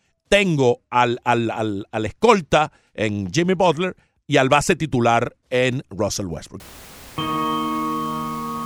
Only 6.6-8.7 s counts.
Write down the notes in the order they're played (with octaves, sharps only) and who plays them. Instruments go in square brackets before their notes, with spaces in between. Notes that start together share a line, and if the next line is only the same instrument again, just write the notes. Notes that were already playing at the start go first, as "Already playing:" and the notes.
[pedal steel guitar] D#3 A#3 D#4 [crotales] C#6 D#6 G7